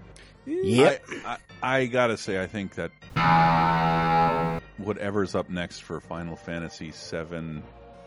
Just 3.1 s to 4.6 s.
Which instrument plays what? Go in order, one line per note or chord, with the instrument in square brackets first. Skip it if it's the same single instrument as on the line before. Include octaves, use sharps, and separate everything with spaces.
[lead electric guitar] E2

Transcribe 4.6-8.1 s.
whatever's up next for Final Fantasy VII